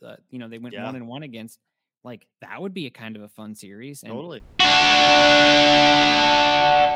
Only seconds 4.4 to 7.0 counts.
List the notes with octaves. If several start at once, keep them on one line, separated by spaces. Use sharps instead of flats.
D4 F#4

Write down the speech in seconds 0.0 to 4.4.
Uh, you know, they went Yeah. one and one against. Like that would be a kind of a fun series, and Totally.